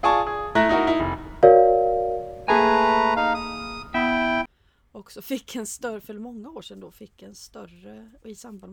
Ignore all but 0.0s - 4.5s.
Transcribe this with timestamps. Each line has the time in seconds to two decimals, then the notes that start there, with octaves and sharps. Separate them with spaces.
0.03 F4 G#4 D5 G#5 A5 C#6
0.27 G#4
0.55 A3 E4 A#5 F#6 A#6
0.69 D#4 E4 F#4 A#4
0.87 D#4 E4
1.00 F1
1.43 F#4 A#4 C#5 D5 F5
2.48 A3 A#3 G#4 B4 G#5 A#5
3.16 D#4 F5
3.34 D#6
3.94 B3 E4 E5 G5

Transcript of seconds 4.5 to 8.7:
också fick en större, för många år sedan då, fick en större, och i samband